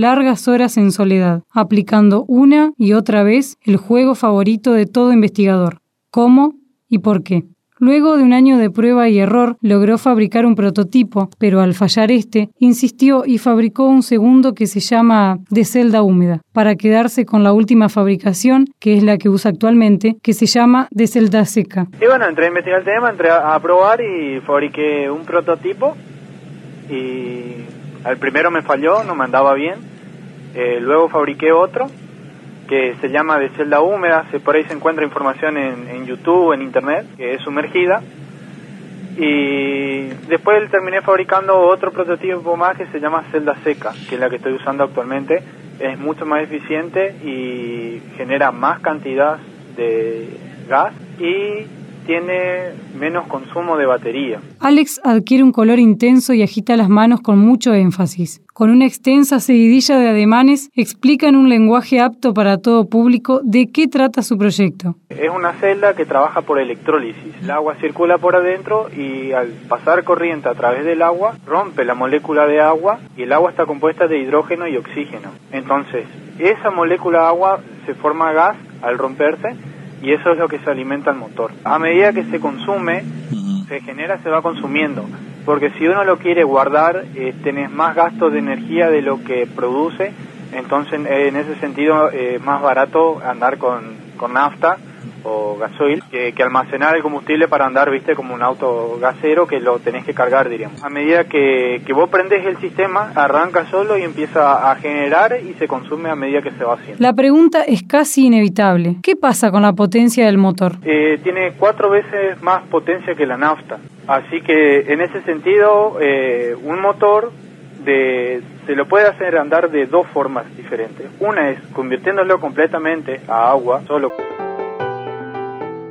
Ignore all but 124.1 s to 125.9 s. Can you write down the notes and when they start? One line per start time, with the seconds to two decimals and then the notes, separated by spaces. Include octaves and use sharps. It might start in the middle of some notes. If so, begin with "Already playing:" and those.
Already playing: E4 C5 E5
124.19 A4
124.30 A4
124.39 F#3 G4
124.59 A4
124.80 B2 G4 B4
125.07 A4
125.20 C4
125.34 G4
125.61 E3 A4